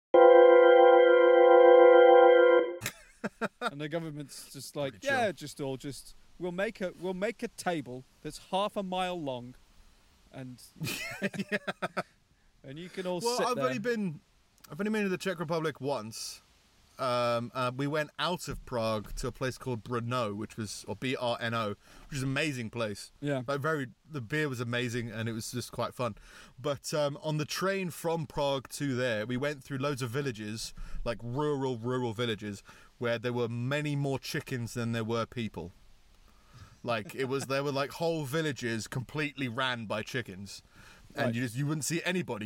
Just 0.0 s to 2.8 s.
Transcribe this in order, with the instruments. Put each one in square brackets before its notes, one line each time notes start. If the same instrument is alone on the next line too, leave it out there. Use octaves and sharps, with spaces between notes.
[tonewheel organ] F4 B4 C5 G5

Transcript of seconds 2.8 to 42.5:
and the government's just like, Pretty chill. yeah, just all just we'll make a we'll make a table that's half a mile long, and and you can all well, sit I've there. only been, I've only been to the Czech Republic once. Um, uh, we went out of Prague to a place called Brno, which was or B R N O, which is an amazing place. yeah, Like very, the beer was amazing and it was just quite fun. But um, on the train from Prague to there, we went through loads of villages, like rural, rural villages, where there were many more chickens than there were people. Like it was, there were like whole villages completely ran by chickens, and Right. you just you wouldn't see anybody.